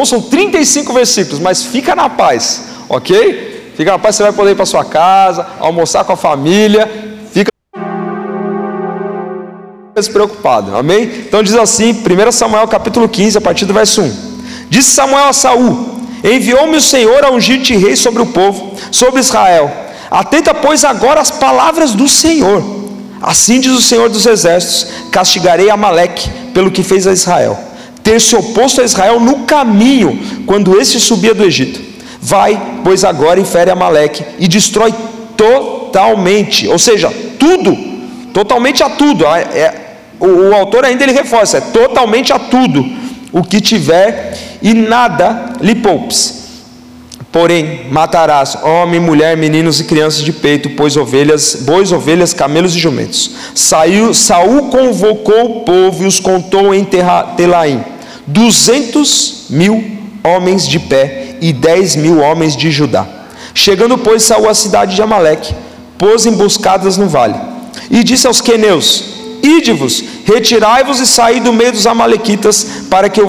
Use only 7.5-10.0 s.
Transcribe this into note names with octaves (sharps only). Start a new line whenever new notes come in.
F3 G#3 F#4 G4